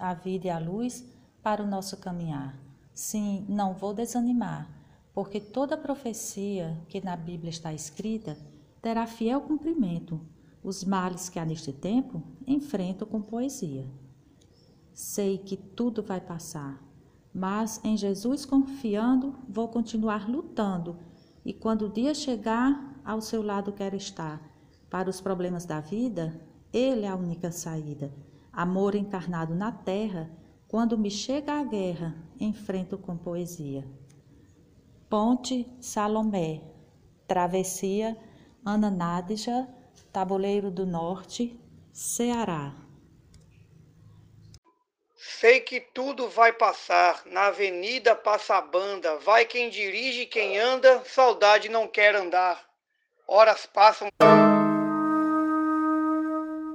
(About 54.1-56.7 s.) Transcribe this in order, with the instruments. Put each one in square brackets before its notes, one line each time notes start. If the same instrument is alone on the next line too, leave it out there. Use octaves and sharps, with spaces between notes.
[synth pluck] D#3 G#3 D6 [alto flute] D#4 [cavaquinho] A4 E5 C6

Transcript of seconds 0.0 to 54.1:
a vida e a luz para o nosso caminhar. Sim, não vou desanimar, porque toda profecia que na Bíblia está escrita terá fiel cumprimento. Os males que há neste tempo enfrento com poesia. Sei que tudo vai passar, mas em Jesus confiando, vou continuar lutando e quando o dia chegar, ao seu lado quero estar. Para os problemas da vida, Ele é a única saída. Amor encarnado na terra, quando me chega a guerra, enfrento com poesia. Ponte Salomé, Travessia Ana Nádija, Tabuleiro do Norte, Ceará. Sei que tudo vai passar, na avenida passa a banda, vai quem dirige, quem anda, saudade não quer andar. Horas passam